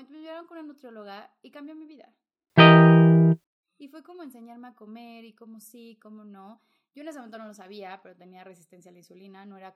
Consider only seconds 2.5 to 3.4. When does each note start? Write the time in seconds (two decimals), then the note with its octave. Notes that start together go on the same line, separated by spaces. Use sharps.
2.57 E3 G4 A#4 D#5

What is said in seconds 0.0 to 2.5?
Me llevaron con una nutrióloga y cambió mi vida.